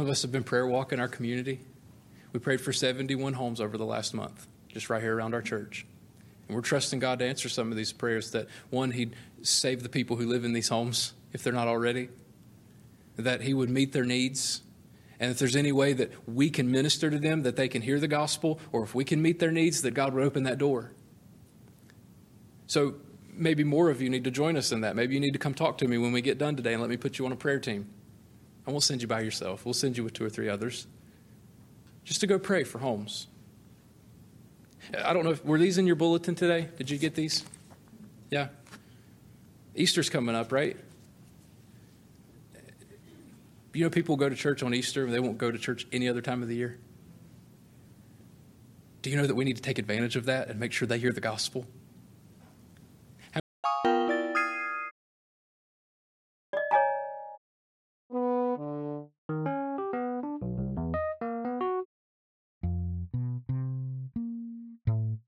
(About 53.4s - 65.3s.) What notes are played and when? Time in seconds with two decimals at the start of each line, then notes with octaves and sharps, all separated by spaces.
53.64 F5 G#5 C#6 D#6
53.85 B3 F4 A#4 F5 G5 G7
54.08 E4 D5 A6
54.35 D#6 F6 G#6 C7 D#7
56.53 D5 D#5
56.71 C#5 D#5 G#5 A#5
58.11 B3
58.57 D3
59.29 D#3
59.46 C#4
59.78 G4
59.93 B3
60.23 D4
60.42 B1
60.58 C2
60.77 E2
60.94 D#5
61.21 A#3
61.45 B3
61.61 F#4
62.63 F2
63.14 B2
63.49 C3
64.16 A#3
64.87 A2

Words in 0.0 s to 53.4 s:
of us have been prayer walking our community. We prayed for 71 homes over the last month, just right here around our church. And we're trusting God to answer some of these prayers that one, He'd save the people who live in these homes if they're not already, that He would meet their needs, and if there's any way that we can minister to them, that they can hear the gospel, or if we can meet their needs, that God would open that door. So maybe more of you need to join us in that. Maybe you need to come talk to me when we get done today and let me put you on a prayer team. I won't send you by yourself. We'll send you with two or three others just to go pray for homes. I don't know if were these in your bulletin today? Did you get these? Yeah. Easter's coming up, right? You know, people go to church on Easter and they won't go to church any other time of the year. Do you know that we need to take advantage of that and make sure they hear the gospel? How